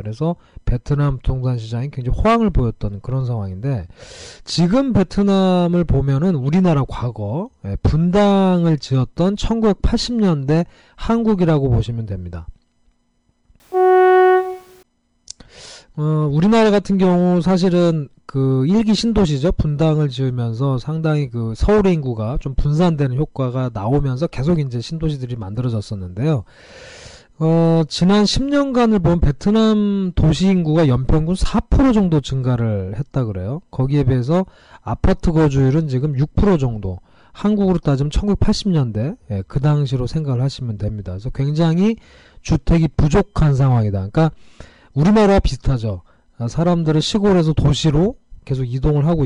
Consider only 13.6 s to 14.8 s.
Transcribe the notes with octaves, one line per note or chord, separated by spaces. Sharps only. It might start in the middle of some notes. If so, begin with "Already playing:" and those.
F#4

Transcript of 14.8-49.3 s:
어, 우리나라 같은 경우 사실은 그 일기 신도시죠. 분당을 지으면서 상당히 그 서울의 인구가 좀 분산되는 효과가 나오면서 계속 이제 신도시들이 만들어졌었는데요. 어, 지난 10년간을 본 베트남 도시 인구가 연평균 4% 정도 증가를 했다 그래요. 거기에 비해서 아파트 거주율은 지금 6% 정도. 한국으로 따지면 1980년대 예, 그 당시로 생각을 하시면 됩니다. 그래서 굉장히 주택이 부족한 상황이다. 그러니까 우리나라와 비슷하죠. 아, 사람들은 시골에서 도시로 계속 이동을 하고